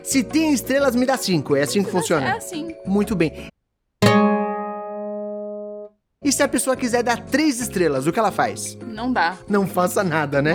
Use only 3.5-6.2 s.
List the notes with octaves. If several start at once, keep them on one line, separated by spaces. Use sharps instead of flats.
G#3 C#5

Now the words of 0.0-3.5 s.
Se tem estrelas, me dá cinco. É assim que É funciona. assim. Muito bem.